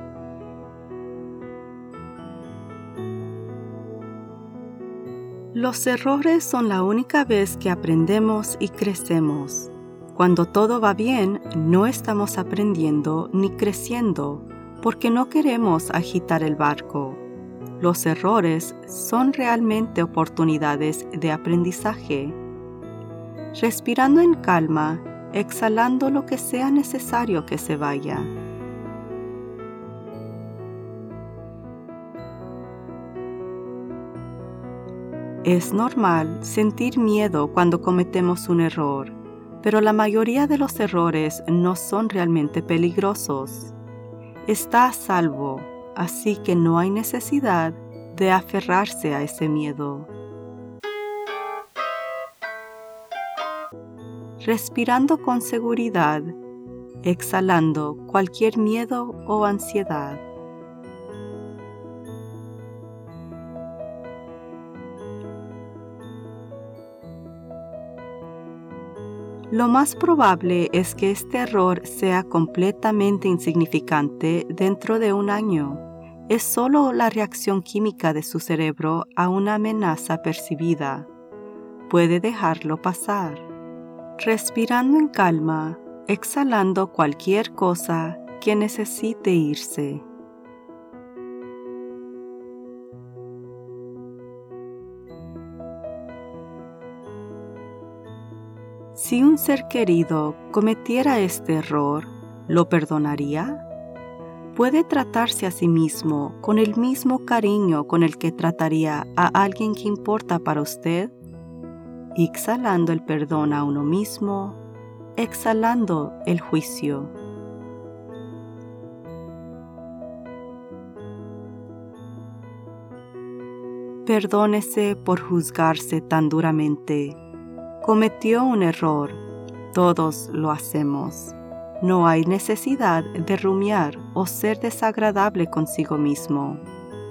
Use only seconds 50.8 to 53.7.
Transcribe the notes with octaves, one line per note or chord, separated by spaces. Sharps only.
G#4
A3 G#4 D5 G5
C5 C#5 D#5 E5
A3 B5 G6
F5 G5
D#4 F5 C6